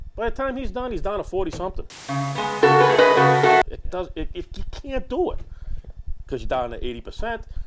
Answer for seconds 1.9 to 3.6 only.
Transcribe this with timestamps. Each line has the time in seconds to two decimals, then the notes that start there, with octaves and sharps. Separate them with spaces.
2.08 C#3
2.35 G#3 B3
2.62 C#3 F#4 A4
2.80 G#4 B4
2.89 F#3 A3
2.98 B4 D#5
3.17 C#3 F#4 A4
3.43 F#3 A3 F#4 A4